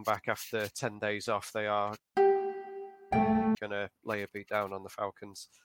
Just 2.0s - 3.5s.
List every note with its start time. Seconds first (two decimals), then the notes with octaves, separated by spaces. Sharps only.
2.17 G4
3.12 A3 G5